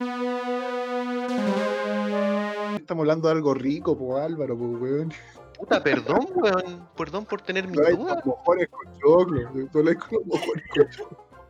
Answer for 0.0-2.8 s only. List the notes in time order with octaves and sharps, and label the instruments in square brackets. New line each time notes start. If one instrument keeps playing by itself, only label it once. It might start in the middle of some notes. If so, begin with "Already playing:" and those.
Already playing: [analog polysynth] B3
[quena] B4
B4
C5
B4
[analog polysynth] B3 [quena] C5
[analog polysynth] G#3
G3
G#3
[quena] D5
D#5
D#5